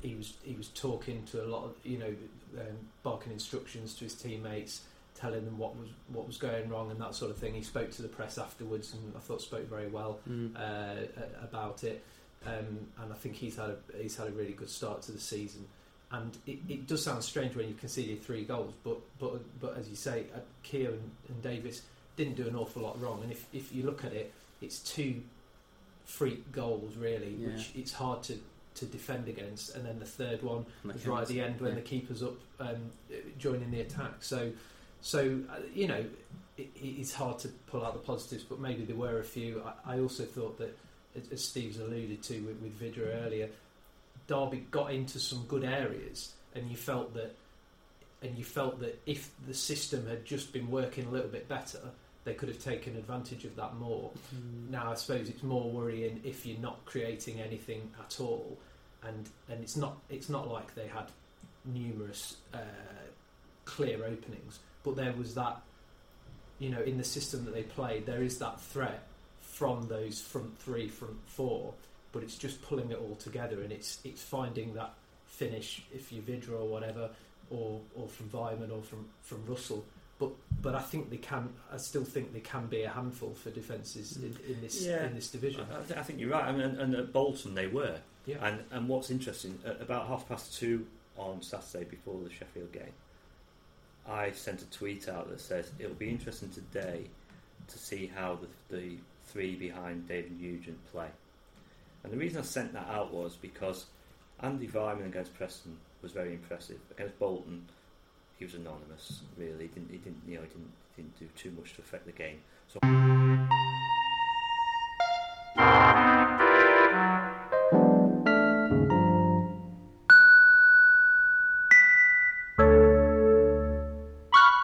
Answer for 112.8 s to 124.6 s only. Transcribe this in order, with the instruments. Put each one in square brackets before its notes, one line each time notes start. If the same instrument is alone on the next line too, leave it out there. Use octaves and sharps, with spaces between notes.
[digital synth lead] C3
A#5
F5
[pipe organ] D#2 G#2 B2 C4 A#4 C6
B3 C4 D#4
E4 F4 G4 A#4 B4 D5
F#3
[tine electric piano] C5 D#5
E3 F#3 G#3 B3 D4
A3 D4 F6 B6
D#2 G#2 C#3
G2 F3 A#5
[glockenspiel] F#6
B6
[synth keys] D2 A4 C#5
B5 C#6 F6 F#6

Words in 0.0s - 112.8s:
He was he was talking to a lot of you know, um, barking instructions to his teammates, telling them what was what was going wrong and that sort of thing. He spoke to the press afterwards, and I thought spoke very well Mm. uh, about it. Um, and I think he's had a he's had a really good start to the season. And it, it does sound strange when you've conceded three goals, but but but as you say, uh, Keogh and, and Davies didn't do an awful lot wrong. And if if you look at it, it's two freak goals really, Yeah. which it's hard to to defend against. And then the third one was right at the end when Yeah. the keeper's up um, joining the attack. So, so uh, you know, it, it's hard to pull out the positives, but maybe there were a few. I, I also thought that, as Steve's alluded to with, with Vydra earlier, Derby got into some good areas, and you felt that, and you felt that if the system had just been working a little bit better. They could have taken advantage of that more. Mm. Now, I suppose it's more worrying if you're not creating anything at all, and and it's not it's not like they had numerous uh, clear openings, but there was that, you know, in the system that they played, there is that threat from those front three, front four, but it's just pulling it all together, and it's it's finding that finish if you Vydra or whatever, or or from Weimann or from from Russell. But but I think they can. I still think they can be a handful for defences in, in this Yeah. in this division. I, I I think you're right. I mean, and, and at Bolton they were. Yeah. And and what's interesting, at about half past two on Saturday before the Sheffield game, I sent a tweet out that says it'll be interesting today to see how the, the three behind David Nugent play. And the reason I sent that out was because Andy Weimann against Preston was very impressive. Against Bolton, he was anonymous. Really, he didn't he didn't you know he didn't didn't do too much to affect the game. So